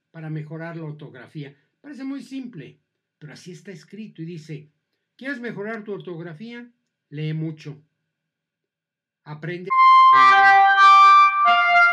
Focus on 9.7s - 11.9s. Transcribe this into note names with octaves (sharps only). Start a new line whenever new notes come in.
C6
G4
G5
D6
F5
F5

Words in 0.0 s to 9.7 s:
para mejorar la ortografía. Parece muy simple, pero así está escrito y dice, ¿quieres mejorar tu ortografía? Lee mucho. Aprende